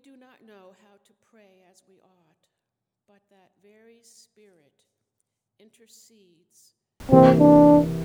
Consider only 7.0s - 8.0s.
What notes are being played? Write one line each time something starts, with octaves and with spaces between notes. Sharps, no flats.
C3 E3 A#3 C4
D4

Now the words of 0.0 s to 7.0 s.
do not know how to pray as we ought, but that very Spirit intercedes